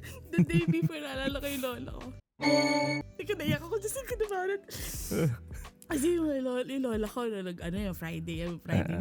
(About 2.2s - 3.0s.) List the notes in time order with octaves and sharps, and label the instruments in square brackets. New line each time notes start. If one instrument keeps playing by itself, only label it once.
[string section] C#3 D4 C#7